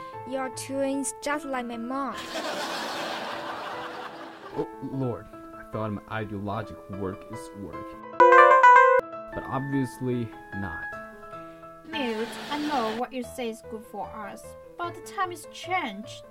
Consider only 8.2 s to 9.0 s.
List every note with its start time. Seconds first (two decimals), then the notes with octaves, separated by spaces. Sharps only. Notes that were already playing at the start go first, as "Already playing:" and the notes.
Already playing: F4 B4 C5
8.32 C5
8.38 D5
8.51 C5
8.63 B4
8.76 C5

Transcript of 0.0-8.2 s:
Your twins just like my mom. Oh, Lord, I thought my ideological work is work.